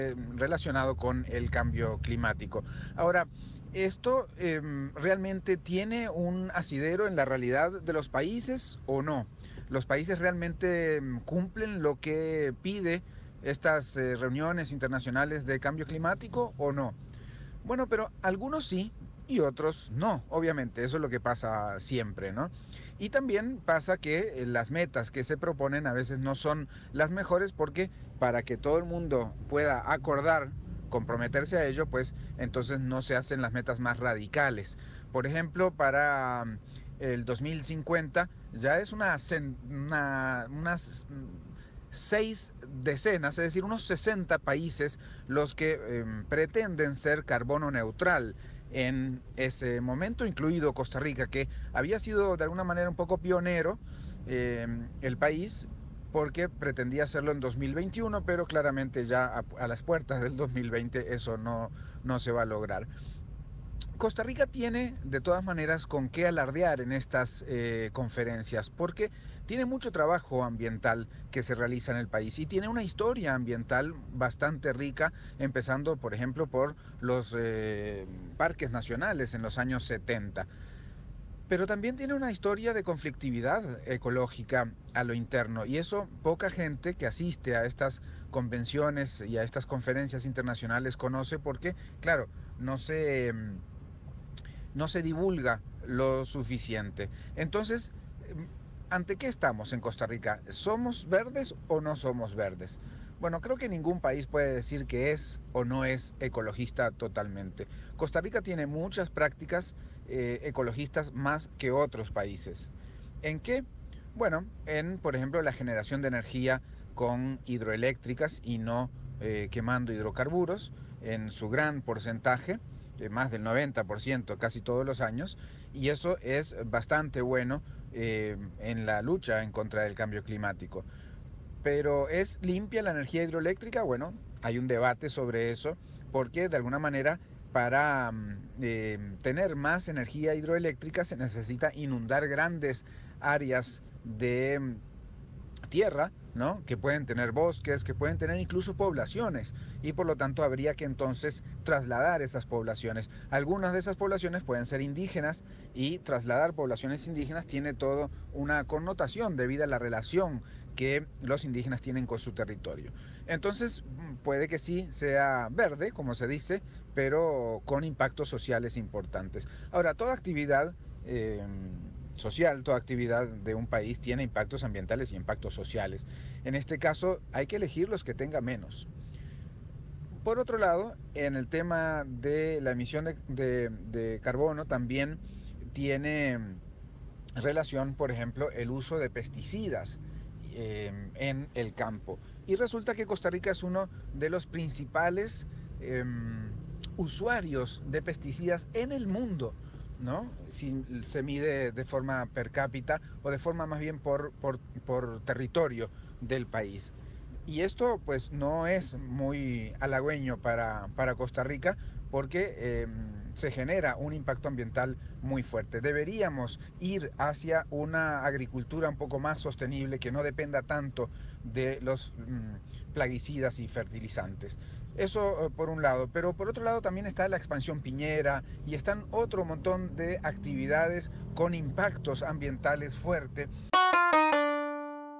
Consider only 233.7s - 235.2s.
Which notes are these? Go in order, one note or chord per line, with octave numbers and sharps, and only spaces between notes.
F#4
F4
D#4
D4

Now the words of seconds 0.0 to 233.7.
relacionado con el cambio climático. Ahora, ¿esto em, realmente tiene un asidero en la realidad de los países o no? ¿Los países realmente em, cumplen lo que pide estas eh, reuniones internacionales de cambio climático o no? Bueno, pero algunos sí y otros no, obviamente, eso es lo que pasa siempre, ¿no? Y también pasa que eh, las metas que se proponen a veces no son las mejores porque para que todo el mundo pueda acordar comprometerse a ello, pues entonces no se hacen las metas más radicales. Por ejemplo, para mm, el 2050 ya es una, unas seis decenas, es decir, unos 60 países los que em, pretenden ser carbono neutral en ese momento, incluido Costa Rica, que había sido de alguna manera un poco pionero em, el país, porque pretendía hacerlo en 2021, pero claramente ya a, las puertas del 2020 eso no, no se va a lograr. Costa Rica tiene de todas maneras con qué alardear en estas eh, conferencias, porque tiene mucho trabajo ambiental que se realiza en el país y tiene una historia ambiental bastante rica, empezando por ejemplo por los eh, parques nacionales en los años 70 pero también tiene una historia de conflictividad ecológica a lo interno y eso poca gente que asiste a estas convenciones y a estas conferencias internacionales conoce porque, claro, no se, no se divulga lo suficiente. Entonces, ¿ante qué estamos en Costa Rica? ¿Somos verdes o no somos verdes? Bueno, creo que ningún país puede decir que es o no es ecologista totalmente. Costa Rica tiene muchas prácticas eh, ecologistas más que otros países. ¿En qué? Bueno, en, por ejemplo, la generación de energía con hidroeléctricas y no eh, quemando hidrocarburos en su gran porcentaje, eh, más del 90% casi todos los años, y eso es bastante bueno en la lucha en contra del cambio climático. Pero ¿es limpia la energía hidroeléctrica? Bueno, hay un debate sobre eso, porque de alguna manera para mm, eh, tener más energía hidroeléctrica se necesita inundar grandes áreas de mm, tierra, ¿no? que pueden tener bosques, que pueden tener incluso poblaciones, y por lo tanto habría que entonces trasladar esas poblaciones. Algunas de esas poblaciones pueden ser indígenas y trasladar poblaciones indígenas tiene todo una connotación debido a la relación que los indígenas tienen con su territorio. Entonces, puede que sí sea verde, como se dice, pero con impactos sociales importantes. Ahora, toda actividad em, social, toda actividad de un país tiene impactos ambientales y impactos sociales. En este caso, hay que elegir los que tengan menos. Por otro lado, en el tema de la emisión de carbono también tiene relación, por ejemplo, el uso de pesticidas Em, en el campo. Y resulta que Costa Rica es uno de los principales em, usuarios de pesticidas en el mundo. ¿No? Si se mide de forma per cápita o de forma más bien por, por, territorio del país. Y esto pues no es muy halagüeño para, para Costa Rica porque em, se genera un impacto ambiental muy fuerte. Deberíamos ir hacia una agricultura un poco más sostenible que no dependa tanto de los mm, plaguicidas y fertilizantes. Eso eh, por un lado, pero por otro lado también está la expansión piñera y están otro montón de actividades con impactos ambientales fuertes